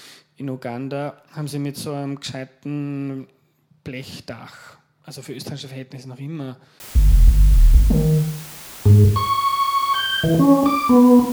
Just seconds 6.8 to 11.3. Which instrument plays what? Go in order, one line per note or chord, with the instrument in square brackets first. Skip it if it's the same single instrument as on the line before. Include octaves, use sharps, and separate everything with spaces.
[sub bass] G1
E1
G1
D#1
G#1
D#3
[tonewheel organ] G#2
C#6
G6
E3
C#4
D6
B3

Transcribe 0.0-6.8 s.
in Uganda, haben sie mit so einem gescheiten Blechdach, also für österreichische Verhältnisse noch immer